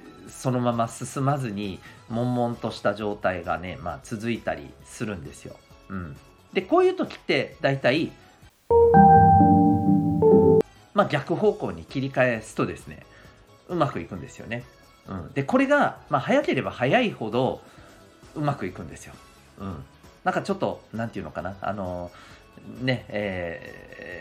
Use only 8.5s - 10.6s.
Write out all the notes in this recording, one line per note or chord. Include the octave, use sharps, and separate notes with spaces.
E2 A#4
E3 G3 G5
G2
F3 A3 D4
A2
E3 G3 D4
F2
A4
E3 G3 C4 E4 G4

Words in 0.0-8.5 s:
そのまま進まずに悶々とした状態がね、まあ、続いたりするんですよ。うん、でこういう時って大体、